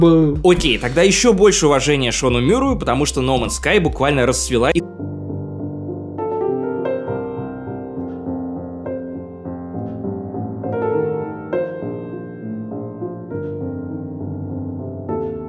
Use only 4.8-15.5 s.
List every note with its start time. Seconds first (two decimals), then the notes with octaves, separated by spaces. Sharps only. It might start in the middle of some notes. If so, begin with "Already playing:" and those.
Already playing: G2 F3 A#4
4.99 G1
5.29 G1
5.59 G1
5.88 F3
6.18 F3 A4
6.31 A4
6.41 G4
6.47 C3
6.63 A#4
6.78 F3
6.85 C5
7.07 C2 A#4
7.37 C2
7.66 C2
7.97 F2
8.26 F2
8.56 F2
8.85 F2 C5
9.15 F2
9.45 F2
9.74 A1
10.04 G2
10.34 A1
10.63 A1 C5
10.72 A#4
10.82 A4
10.91 D#3 A#4
11.23 D#3
11.52 F3 C5
11.82 A#1
12.12 F3
12.41 A2
12.71 A#1
13.01 F3
13.30 G1 A#4
13.61 F2
13.90 D#3
14.20 G1
14.49 F2
14.79 C3
15.08 D#2 A4